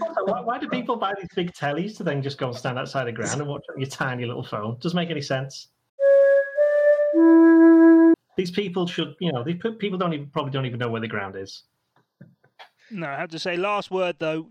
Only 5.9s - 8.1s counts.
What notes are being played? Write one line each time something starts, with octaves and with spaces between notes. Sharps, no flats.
C#5
D5
E4